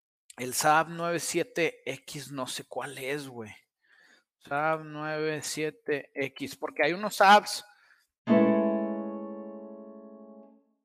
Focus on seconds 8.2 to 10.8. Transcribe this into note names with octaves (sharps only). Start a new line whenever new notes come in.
G#3 A3 C#4 E4 A4 B4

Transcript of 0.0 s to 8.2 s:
El Saab 97X no sé cuál es, güey. Saab 97X, porque hay unos Saabs.